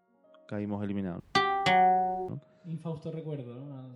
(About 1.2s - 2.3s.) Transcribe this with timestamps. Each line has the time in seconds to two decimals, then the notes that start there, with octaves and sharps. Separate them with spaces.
1.35 G4
1.66 F#3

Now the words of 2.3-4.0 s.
¿no? Infausto recuerdo, ¿no?